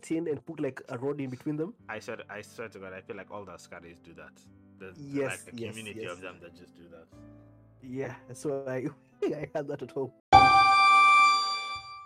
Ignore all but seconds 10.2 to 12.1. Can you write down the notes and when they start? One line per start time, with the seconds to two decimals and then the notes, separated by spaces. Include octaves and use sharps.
10.33 G5 D6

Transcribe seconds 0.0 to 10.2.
tin, and put like a rod in between them. I said, I swear to God, I feel like all the Askaris do that. There's Yes, like a yes, community yes. of them that just do that. Yeah, so I I had that at home.